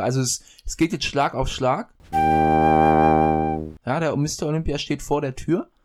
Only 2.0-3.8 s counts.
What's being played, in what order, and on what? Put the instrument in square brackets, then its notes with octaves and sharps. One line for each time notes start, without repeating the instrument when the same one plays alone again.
[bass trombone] D#2 [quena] G5